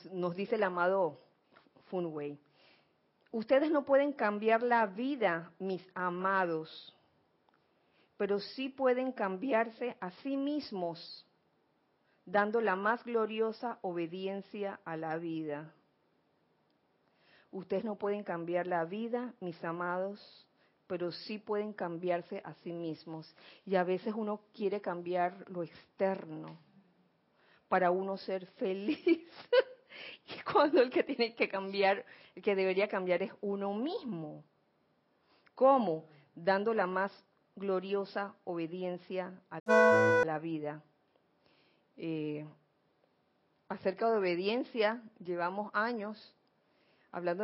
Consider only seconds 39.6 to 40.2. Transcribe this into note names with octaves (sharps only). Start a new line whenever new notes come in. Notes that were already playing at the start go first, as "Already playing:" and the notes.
A3 B4
A2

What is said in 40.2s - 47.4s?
la vida. Eh, acerca de obediencia, llevamos años hablando